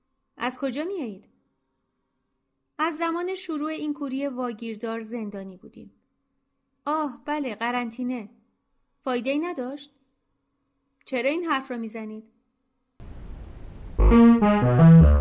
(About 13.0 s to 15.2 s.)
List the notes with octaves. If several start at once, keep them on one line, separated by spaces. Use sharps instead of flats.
G#1
A#3
G#3
B2
E3
D2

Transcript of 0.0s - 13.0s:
از کجا میایید؟ از زمان شروع این کوری واگیردار زندانی بودیم. آه بله قرنطینه. فایده ای نداشت؟ چرا این حرف را می‌زنید؟